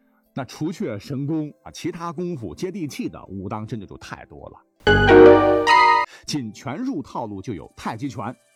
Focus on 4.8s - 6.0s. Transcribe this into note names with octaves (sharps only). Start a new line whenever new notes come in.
G1 G#4 F#6
D#4 F#4 A#4 G5
D5
A#5 B5 D#6 C7